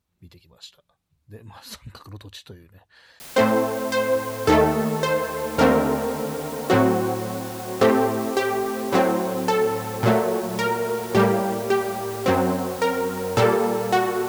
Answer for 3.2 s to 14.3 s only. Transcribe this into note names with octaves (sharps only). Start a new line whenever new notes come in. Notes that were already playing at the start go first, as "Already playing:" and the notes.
A2 A3 C4 C5
C5
D#2 D#3 A3 A4
C5
D#2 D3 A3 C4 A#4
A2 F#3 C4 F#4
A2 A3 C4 G4
G4
A2 F#3 C4
A4
A#2 F#3 A3
A#4
A2 G3 A#3 G4
G4
F#2 F#3 C4
A#4
A#2 G3 A#3 A4
F#4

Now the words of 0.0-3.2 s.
見てきました。で、まあ、三角の土地というね、